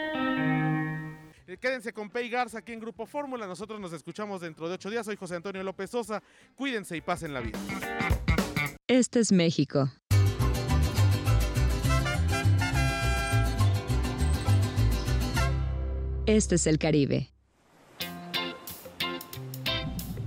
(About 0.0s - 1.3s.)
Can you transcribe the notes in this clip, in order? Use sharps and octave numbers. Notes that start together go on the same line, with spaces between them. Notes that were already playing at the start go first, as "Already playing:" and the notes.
Already playing: D#4
C4
D#3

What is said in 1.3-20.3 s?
Eh, quédense con Pei Garza aquí en Grupo Fórmula. Nosotros nos escuchamos dentro de ocho días. Soy José Antonio López Sosa. Cuídense y pasen la vida. Este es México. Este es el Caribe.